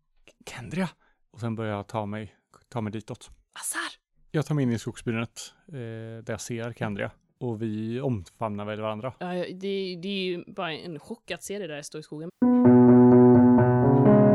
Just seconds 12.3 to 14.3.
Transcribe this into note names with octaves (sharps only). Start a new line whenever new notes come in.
B3
B2
B2
B2
B2
B2
C#3
G#3